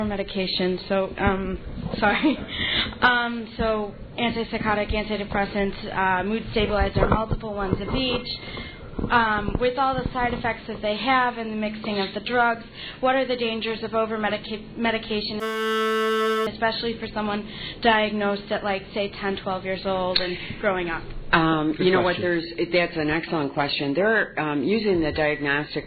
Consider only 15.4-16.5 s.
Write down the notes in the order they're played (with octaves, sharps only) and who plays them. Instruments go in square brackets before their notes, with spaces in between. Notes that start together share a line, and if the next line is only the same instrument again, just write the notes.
[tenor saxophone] A3